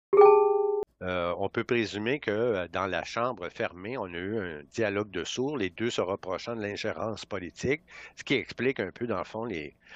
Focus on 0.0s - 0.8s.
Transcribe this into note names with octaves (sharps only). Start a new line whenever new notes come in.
G4 G#4 G5 A5